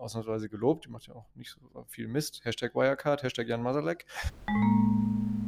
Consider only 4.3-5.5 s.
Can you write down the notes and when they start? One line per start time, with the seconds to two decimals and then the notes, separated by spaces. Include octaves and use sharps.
4.48 G#3
4.55 A2
4.62 A#3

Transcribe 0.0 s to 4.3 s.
ausnahmsweise gelobt, die macht ja auch nicht so viel Mist. Hashtag Wirecard, Hashtag Jan Masalek,